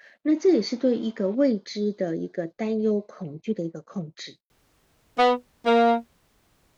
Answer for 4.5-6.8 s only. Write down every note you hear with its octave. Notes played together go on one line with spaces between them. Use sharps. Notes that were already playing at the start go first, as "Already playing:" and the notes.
B3
A#3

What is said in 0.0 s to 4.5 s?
那这也是对一个未知的一个担忧、恐惧的一个控制。